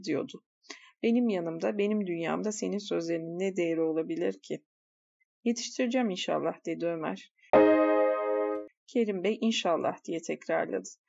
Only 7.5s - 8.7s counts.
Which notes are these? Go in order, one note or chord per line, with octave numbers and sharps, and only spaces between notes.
D#4 G#4 C5 D#5